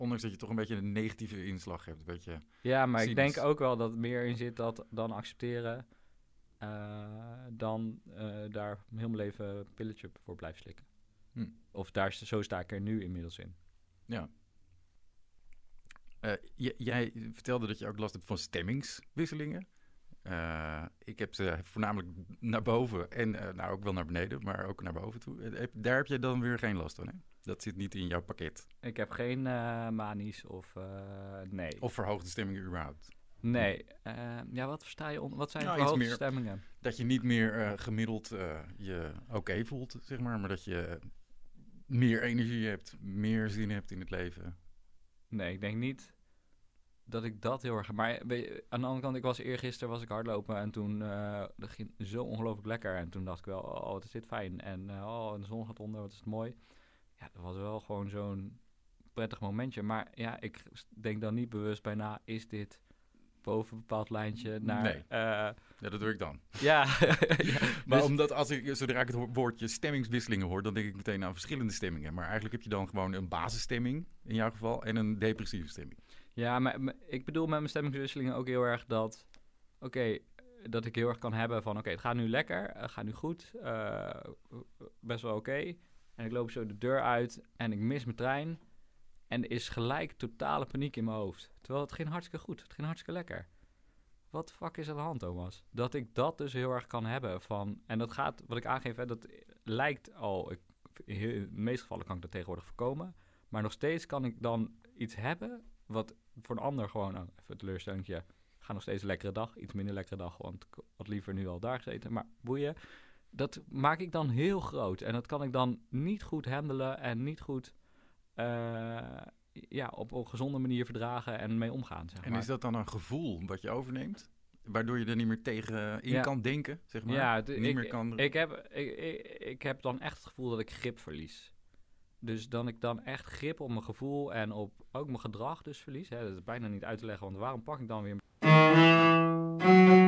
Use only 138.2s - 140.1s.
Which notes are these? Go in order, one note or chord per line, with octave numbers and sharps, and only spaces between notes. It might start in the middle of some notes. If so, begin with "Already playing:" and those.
D#3
E3
F#3